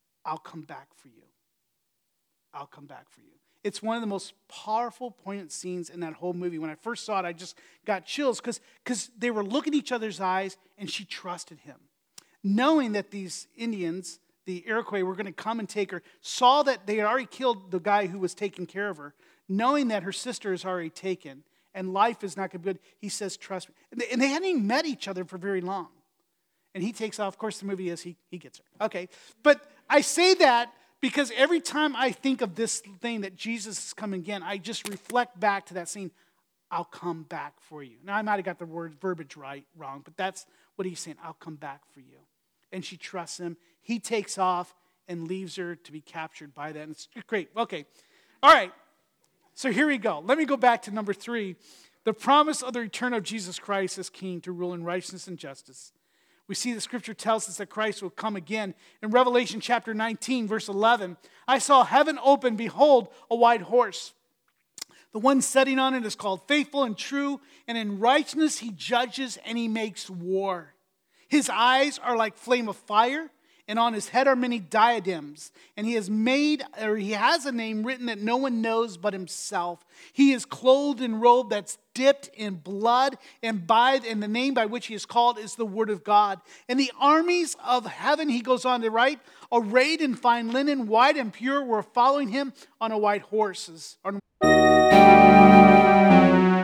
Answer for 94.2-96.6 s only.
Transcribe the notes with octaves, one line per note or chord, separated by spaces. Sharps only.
D#2 F#4 D#5 A#6
D2 G3 G5
F2 F#3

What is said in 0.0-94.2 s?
I'll come back for you. I'll come back for you. It's one of the most powerful, poignant scenes in that whole movie. When I first saw it, I just got chills because they were looking at each other's eyes and she trusted him. knowing that these Indians, the Iroquois, were going to come and take her, saw that they had already killed the guy who was taking care of her, knowing that her sister is already taken and life is not going to be good, he says, Trust me. And they hadn't even met each other for very long. And he takes off. Of course, the movie is he, he gets her. Okay. But I say that because every time I think of this thing that Jesus is coming again, I just reflect back to that scene. I'll come back for you. Now, I might have got the word verbiage right, wrong, but that's what he's saying. I'll come back for you. And she trusts him. He takes off and leaves her to be captured by that. And it's great. Okay. All right. So here we go. Let me go back to number three. The promise of the return of Jesus Christ as King to rule in righteousness and justice. We see the scripture tells us that Christ will come again. In Revelation chapter 19, verse 11, I saw heaven open, behold, a white horse. The one sitting on it is called faithful and true, and in righteousness he judges and he makes war. His eyes are like flame of fire, and on his head are many diadems. And he has made, or he has a name written that no one knows but himself. He is clothed in robe that's dipped in blood, and by and the name by which he is called is the word of God. And the armies of heaven, he goes on to write, arrayed in fine linen, white and pure, were following him on a white horses, on